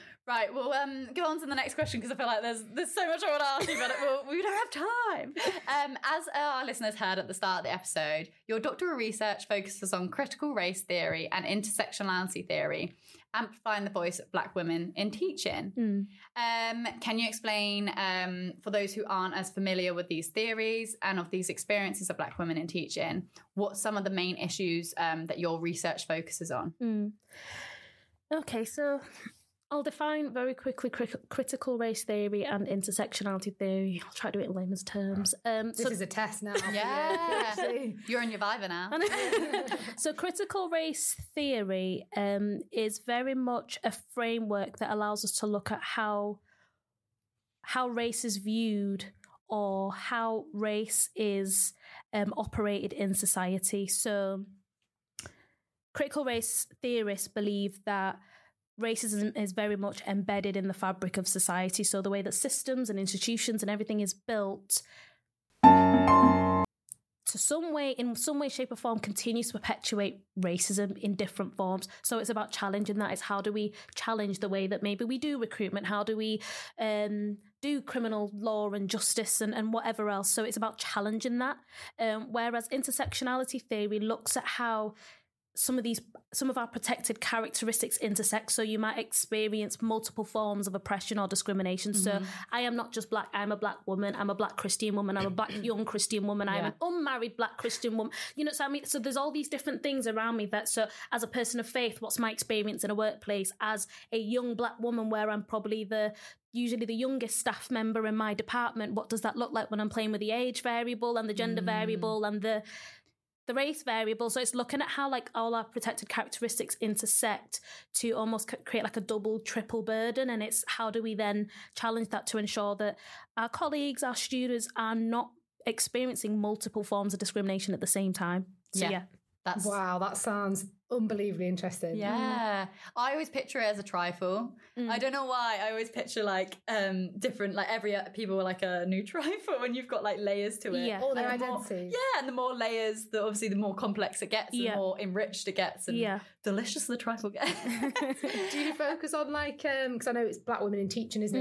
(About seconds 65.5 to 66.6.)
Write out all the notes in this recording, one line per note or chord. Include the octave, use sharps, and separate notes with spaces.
F#2 A5
F#2
C6
F#2